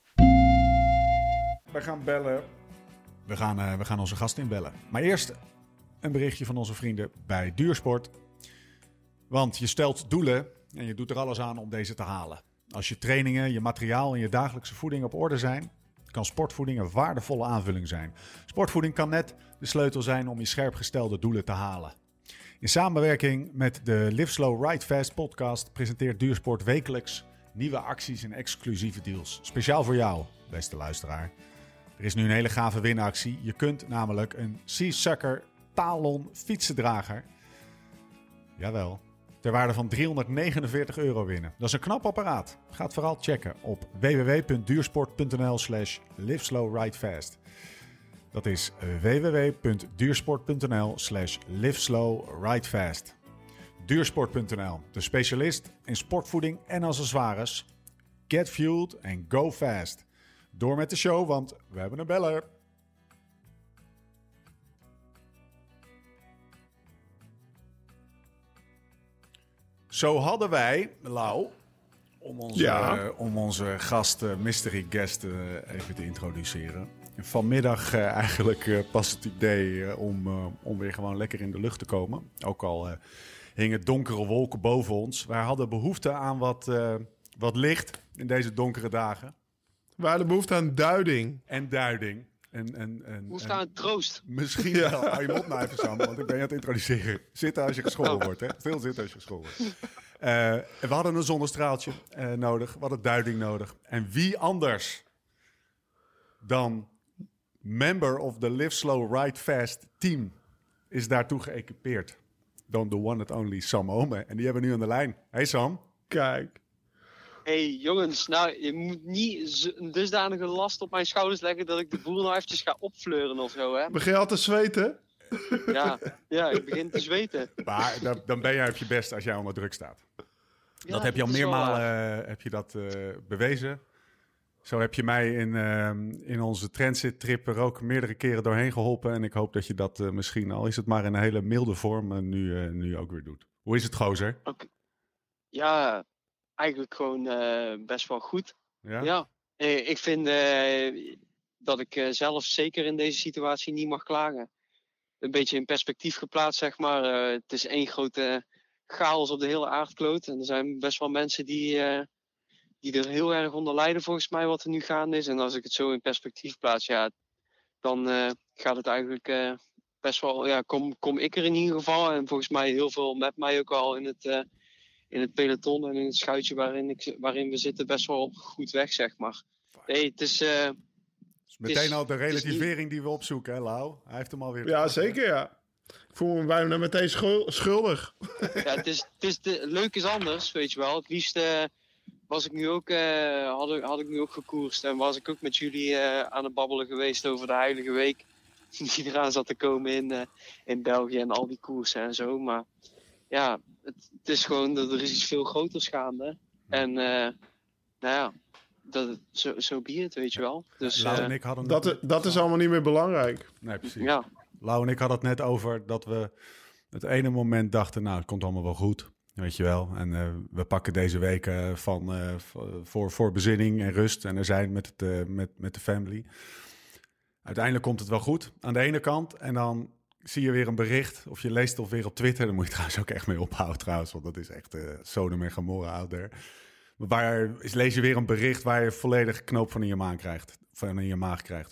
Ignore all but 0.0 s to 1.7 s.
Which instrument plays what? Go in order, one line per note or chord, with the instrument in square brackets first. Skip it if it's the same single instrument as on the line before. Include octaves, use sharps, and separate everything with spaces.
[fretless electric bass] A#1 C#3 C4 [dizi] F5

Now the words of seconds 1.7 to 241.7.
We gaan bellen. We gaan, eh, we gaan onze gast inbellen. Maar eerst een berichtje van onze vrienden bij Duursport. Want je stelt doelen en je doet er alles aan om deze te halen. Als je trainingen, je materiaal en je dagelijkse voeding op orde zijn, kan sportvoeding een waardevolle aanvulling zijn. Sportvoeding kan net de sleutel zijn om je scherp gestelde doelen te halen. In samenwerking met de Live Slow Ride Fast podcast presenteert Duursport wekelijks nieuwe acties en exclusieve deals. Speciaal voor jou, beste luisteraar. Er is nu een hele gave winactie. Je kunt namelijk een Seasucker Talon fietsendrager, jawel, ter waarde van 349 euro winnen. Dat is een knap apparaat. Ga het vooral checken op www.duursport.nl slash liveslowridefast. Dat is www.duursport.nl slash liveslowridefast. Duursport.nl, de specialist in sportvoeding en accessoires. Get fueled and go fast. Door met de show, want we hebben een beller. Zo hadden wij, Lau, om onze, Ja. eh, om onze gast, eh, mystery guest, eh, even te introduceren. Vanmiddag eigenlijk pas het idee om, om weer gewoon lekker in de lucht te komen. Ook al hingen donkere wolken boven ons. Wij hadden behoefte aan wat, wat licht in deze donkere dagen. We hadden behoefte aan duiding. En duiding. En, en, en, Hoe staan troost? Misschien wel. Hou je mond nou even samen, want ik ben je aan het introduceren. Zitten als je gescholden wordt, hè? Veel zitten als je gescholden wordt. Eh, we hadden een zonnestraaltje eh, nodig. We hadden duiding nodig. En wie anders dan member of the Live Slow Ride Fast team is daartoe geëquipeerd dan de one and only Sam Ome. En die hebben we nu aan de lijn. Hey Sam. Kijk. Hey, jongens, nou, je moet niet een dusdanige last op mijn schouders leggen dat ik de boel nou eventjes ga opfleuren of zo, hè? Begin je al te zweten? Ja, ja ik begin te zweten. Maar dan, dan ben jij op je best als jij onder druk staat. Ja, dat heb je al meermalen eh, heb je dat, eh, bewezen. Zo heb je mij in, ehm, in onze transit-trip er ook meerdere keren doorheen geholpen. En ik hoop dat je dat eh, misschien, al is het maar in een hele milde vorm, nu, eh, nu ook weer doet. Hoe is het, gozer? Ja, eigenlijk gewoon eh, best wel goed. Ja? Ja, Eh, ik vind eh, dat ik zelf zeker in deze situatie niet mag klagen. Een beetje in perspectief geplaatst, zeg maar. Het is één grote chaos op de hele aardkloot. En er zijn best wel mensen die, die er heel erg onder lijden, volgens mij, wat er nu gaande is. En als ik het zo in perspectief plaats, ja, dan gaat het eigenlijk best wel. Ja, kom, kom ik er in ieder geval. En volgens mij heel veel met mij ook al in het. In het peloton en in het schuitje waarin, ik, waarin we zitten best wel goed weg, zeg maar. Nee, het is... eh, Dus meteen is- al de relativering die we opzoeken, hè, Lau? Hij heeft hem alweer. Ja, zeker ja. Ik voel me bijna meteen schul- schuldig. ja, het is, het is de, leuk is anders, weet je wel. Het liefst eh, was ik nu ook, eh, had, ik, had ik nu ook gekoerst en was ik ook met jullie eh, aan het babbelen geweest over de Heilige Week. Die eraan zat te komen in, eh, in België en al die koersen en zo. Maar ja, het, het is gewoon dat er is iets veel groters gaande. En eh, nou ja, dat, zo, zo be it, weet je wel. Dus Lau eh, en ik hadden Dat, het- dat is allemaal niet meer belangrijk. Nee, precies. ja, Lau en ik hadden het net over dat we het ene moment dachten, nou, het komt allemaal wel goed. Weet je wel. En eh, we pakken deze weken van, eh, voor, voor bezinning en rust. En er zijn met, het, eh, met, met de family. Uiteindelijk komt het wel goed aan de ene kant. En dan zie je weer een bericht. Of je leest het weer op Twitter. Daar moet je trouwens ook echt mee ophouden trouwens. Want dat is echt eh Sodom en Gomorra out there. Maar waar is, lees je weer een bericht waar je volledig knoop van in je maag krijgt. Van in je maag krijgt.